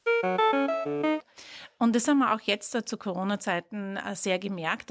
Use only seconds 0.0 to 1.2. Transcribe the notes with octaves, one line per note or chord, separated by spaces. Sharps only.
A#4
F#3
A4
C#4
E5
D3
D#4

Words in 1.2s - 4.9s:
Ja. Und das haben wir auch jetzt zu Corona-Zeiten äh, sehr gemerkt.